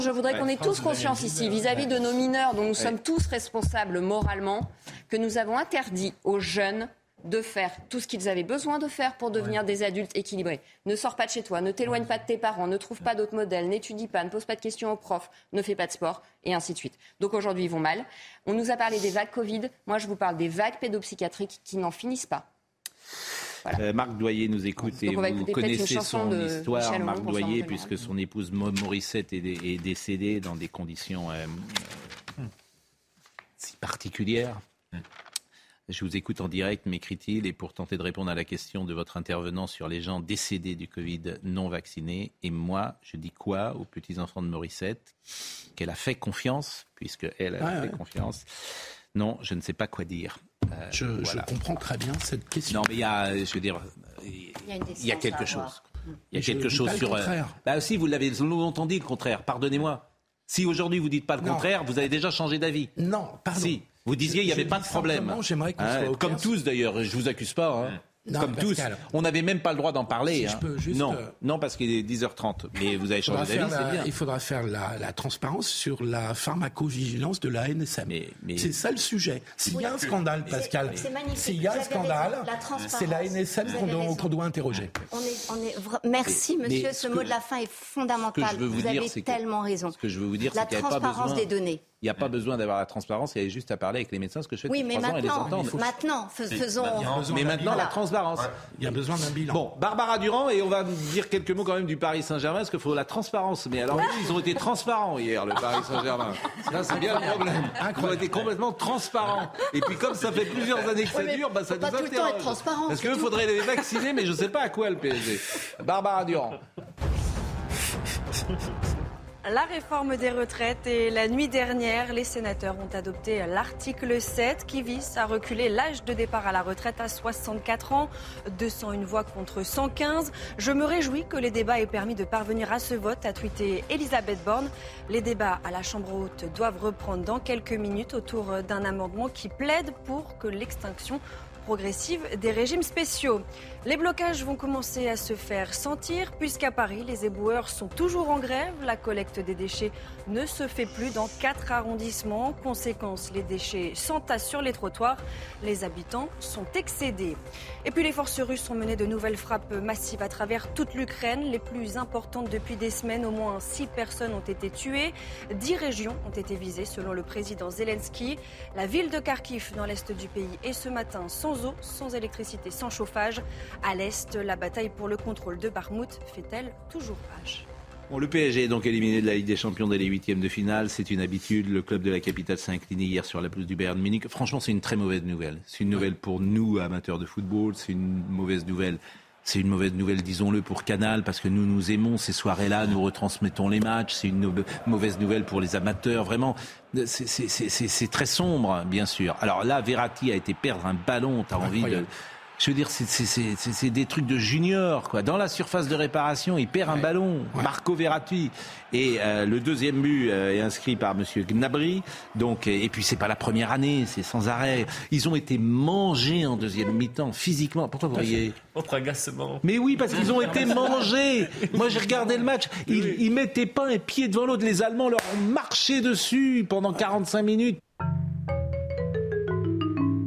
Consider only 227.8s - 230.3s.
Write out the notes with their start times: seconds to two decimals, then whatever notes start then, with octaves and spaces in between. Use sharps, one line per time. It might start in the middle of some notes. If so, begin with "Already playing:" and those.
228.00 F#2 C#3 E3
228.48 E2 B2 C#5
228.73 C#5
228.90 C#5
228.98 G#2 E3 B4
229.14 A4
229.32 G#4
229.48 G#2 E3 F#4
229.65 E4
229.81 D#4
229.96 G#2 E3 C#4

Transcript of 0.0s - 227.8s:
Je voudrais qu'on ait tous conscience ici, vis-à-vis de nos mineurs dont nous sommes tous responsables moralement, que nous avons interdit aux jeunes de faire tout ce qu'ils avaient besoin de faire pour devenir des adultes équilibrés. Ne sors pas de chez toi, ne t'éloigne pas de tes parents, ne trouve pas d'autres modèles, n'étudie pas, ne pose pas de questions aux profs, ne fais pas de sport, et ainsi de suite. Donc aujourd'hui, ils vont mal. On nous a parlé des vagues Covid. Moi, je vous parle des vagues pédopsychiatriques qui n'en finissent pas. Euh, Marc Doyer nous écoute et Donc on va vous écouter peut-être une connaissez chanson son de histoire, Michel Marc Doyer, puisque son épouse Mo- Morissette est, dé- est décédée dans des conditions euh, euh, si particulières. Je vous écoute en direct, m'écrit-il, et pour tenter de répondre à la question de votre intervenant sur les gens décédés du Covid non vaccinés, et moi, je dis quoi aux petits-enfants de Morissette Qu'elle a fait confiance, puisque elle a Ouais, fait ouais. confiance. Non, je ne sais pas quoi dire. Euh, Je, comprends très bien cette question. Non, mais il y a, je veux dire, Il y a une il y a quelque chose. Il y a quelque chose pas le sur. euh, contraire. Bah si, vous l'avez longtemps dit le contraire. Pardonnez-moi. Si aujourd'hui vous dites pas le Non. contraire, vous avez déjà changé d'avis. Non, pardon. Si. Vous disiez il n'y avait pas de problème. simplement, j'aimerais qu'on Hein, soit au comme clair. tous d'ailleurs. Je vous accuse pas. hein. Non, comme tous. On n'avait même pas le droit d'en parler. Si je hein. peux juste, non, euh, non parce qu'il est 10h30. Mais vous avez changé d'avis, c'est bien. il faudra faire la, la transparence sur la pharmacovigilance de la NSM. C'est ça le sujet. S'il y a un scandale, Pascal, s'il y a Vous un scandale, c'est la NSM Vous qu'on doit, interroger. On est, on est Merci, Mais monsieur. ce Ce que- mot de la fin est fondamental. Ce que je veux vous dire, avez c'est que- tellement raison. Ce que je veux vous dire, La transparence besoin. des données. Il n'y a pas besoin d'avoir la transparence. Il y a juste à parler avec les médecins, ce que je fais Oui, depuis mais trois ans et les maintenant, maintenant, fais- faisons. Mais maintenant, la transparence. Il y a besoin d'un bilan. Bon, Barbara Durand, et on va dire quelques mots quand même du Paris Saint-Germain, parce qu'il faut la transparence. Mais alors, ils ont été transparents hier, le Paris Saint-Germain. Là, c'est bien le problème. Ils ont été complètement transparents. Et puis, comme ça fait plusieurs années que ça dure, bah, ça nous tout le temps interroge. être transparent, Parce qu'il faudrait les vacciner, mais je ne sais pas à quoi le PSG. Barbara Durand. La réforme des retraites et la nuit dernière, les sénateurs ont adopté l'article 7 qui vise à reculer l'âge de départ à la retraite à 64 ans, 201 voix contre 115. Je me réjouis que les débats aient permis de parvenir à ce vote, a tweeté Elisabeth Borne. Les débats à la Chambre haute doivent reprendre dans quelques minutes autour d'un amendement qui plaide pour que l'extinction progressive des régimes spéciaux. Les blocages vont commencer à se faire sentir puisqu'à Paris, les éboueurs sont toujours en grève. La collecte des déchets ne se fait plus dans quatre arrondissements. Conséquence, les déchets s'entassent sur les trottoirs. Les habitants sont excédés. Et puis les forces russes ont mené de nouvelles frappes massives à travers toute l'Ukraine, les plus importantes depuis des semaines. Au moins six personnes ont été tuées. Dix régions ont été visées selon le président Zelensky. La ville de Kharkiv dans l'est du pays est ce matin sans eau, sans électricité, sans chauffage. À l'est, la bataille pour le contrôle de Barmouth fait-elle toujours rage Bon, le PSG est donc éliminé de la Ligue des Champions dès les huitièmes de finale. C'est une habitude. Le club de la capitale s'est incliné hier sur la pelouse du Bayern Munich. Franchement, c'est une très mauvaise nouvelle. C'est une nouvelle pour nous, amateurs de football. C'est une mauvaise nouvelle. C'est une mauvaise nouvelle, disons-le, pour Canal, parce que nous, nous aimons ces soirées-là, nous retransmettons les matchs. C'est une no- mauvaise nouvelle pour les amateurs. Vraiment, c'est très sombre, bien sûr. Alors là, Verratti a été perdre un ballon. T'as envie de... Je veux dire, c'est- c'est- c'est c'est- c'est des trucs de junior, quoi. Dans la surface de réparation, il perd un ballon. Marco Verratti. Et euh, le deuxième but euh, est inscrit par Monsieur Gnabry. Donc, et, et puis c'est pas la première année, c'est sans arrêt. Ils ont été mangés en deuxième mi-temps, physiquement. Pourquoi vous riez Votre agacement. mais oui, parce qu'ils ont été mangés. Moi, j'ai regardé le match. Ils, ils mettaient pas un pied devant l'autre. Les Allemands leur ont marché dessus pendant 45 minutes.